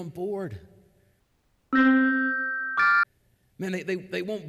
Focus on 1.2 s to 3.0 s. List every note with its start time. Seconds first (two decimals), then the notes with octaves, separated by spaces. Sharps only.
1.73 C4 E6 G6 A#6
2.77 D6 F6 A6 D7